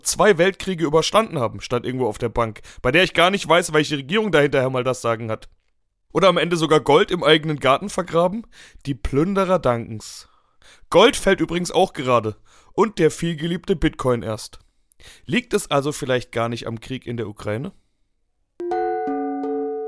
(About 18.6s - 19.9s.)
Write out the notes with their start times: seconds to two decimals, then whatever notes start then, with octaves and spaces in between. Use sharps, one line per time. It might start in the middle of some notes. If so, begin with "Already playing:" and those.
Already playing: F4
18.71 A4 F#5
19.07 C#4
19.43 A4